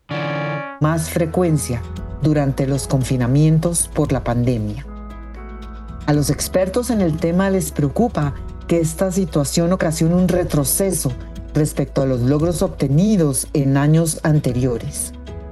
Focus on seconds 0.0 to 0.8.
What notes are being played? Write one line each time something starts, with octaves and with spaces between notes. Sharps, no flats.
D3 E3 C#4 D5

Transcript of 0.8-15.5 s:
más frecuencia durante los confinamientos por la pandemia. A los expertos en el tema les preocupa que esta situación ocasione un retroceso respecto a los logros obtenidos en años anteriores.